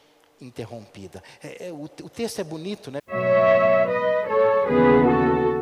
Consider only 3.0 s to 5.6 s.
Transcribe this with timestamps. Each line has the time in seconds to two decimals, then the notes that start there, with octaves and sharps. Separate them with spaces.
3.11 B2 F#3 A3 C#5 E5
3.89 B4 D#5
4.29 A4 C#5
4.67 D#2 C#3 E3 B3 G#4 B4
5.06 F#4 A4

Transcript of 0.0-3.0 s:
interrompida. É, é, o, o texto é bonito, né?